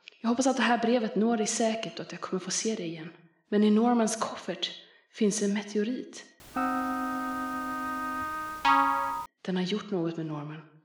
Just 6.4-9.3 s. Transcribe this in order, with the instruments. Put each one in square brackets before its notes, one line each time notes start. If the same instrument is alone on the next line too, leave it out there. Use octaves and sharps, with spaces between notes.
[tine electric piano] C4 F#5 E6 [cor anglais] D#4
[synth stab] C#4 [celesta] A#5 D#6 [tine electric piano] B5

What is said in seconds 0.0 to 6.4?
Jag hoppas att det här brevet når dig säkert och att jag kommer få se dig igen. Men i Normans koffert finns en meteorit.